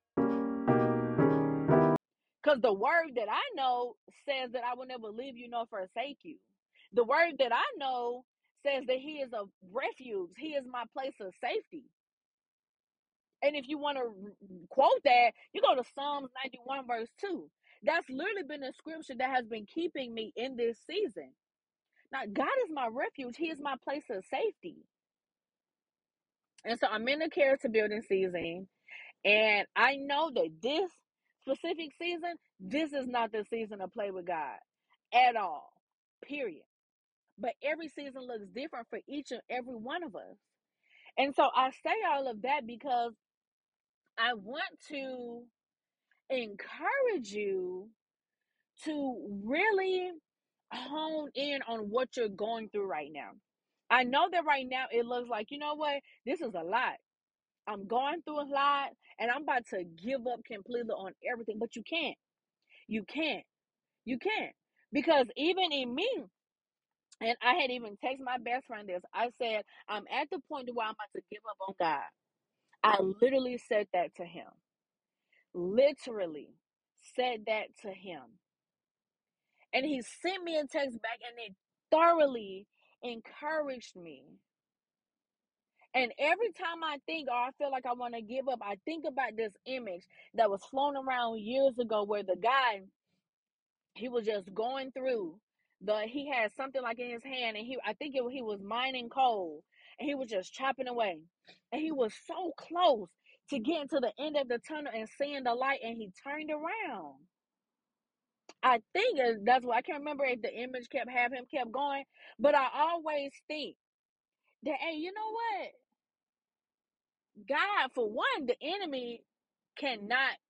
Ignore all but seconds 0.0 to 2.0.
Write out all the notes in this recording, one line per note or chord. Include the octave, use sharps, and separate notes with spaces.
G3 A#3 C#4
B2 A#3 D#4 G4
D#3 G3 C#4 G#4
D#3 G3 B3 E4 G4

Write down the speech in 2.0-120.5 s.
Because the word that I know says that I will never leave you nor forsake you. The word that I know says that He is a refuge, He is my place of safety. And if you want to quote that, you go to Psalms 91, verse 2. That's literally been a scripture that has been keeping me in this season. Now, God is my refuge, He is my place of safety. And so I'm in the character building season. And I know that this specific season, this is not the season to play with God at all. Period. But every season looks different for each and every one of us. And so I say all of that because I want to encourage you to really hone in on what you're going through right now. I know that right now it looks like, you know what, this is a lot. I'm going through a lot and I'm about to give up completely on everything, but you can't. You can't. You can't. Because even in me, and I had even texted my best friend this, I said, I'm at the point where I'm about to give up on God. I literally said that to him. Literally said that to him. And he sent me a text back and it thoroughly encouraged me. And every time I think or I feel like I want to give up, I think about this image that was flown around years ago where the guy he was just going through the he had something like in his hand and he I think it, he was mining coal and he was just chopping away. And he was so close to getting to the end of the tunnel and seeing the light and he turned around. I think that's what I can't remember if the image kept have him kept going, but I always think that hey, you know what? God, for one, the enemy cannot